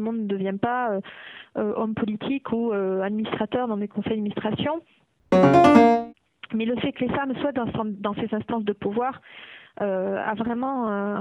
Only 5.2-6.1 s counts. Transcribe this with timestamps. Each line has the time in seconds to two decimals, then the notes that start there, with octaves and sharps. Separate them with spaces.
5.32 F#3
5.43 C#3
5.53 F4
5.64 D4
5.75 A#3